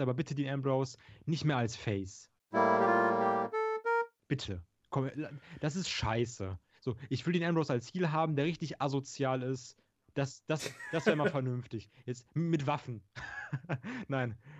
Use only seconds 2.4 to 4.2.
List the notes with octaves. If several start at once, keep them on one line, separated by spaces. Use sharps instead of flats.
A2 G3 A#3 E4
G4
F4
G4
A4
A#4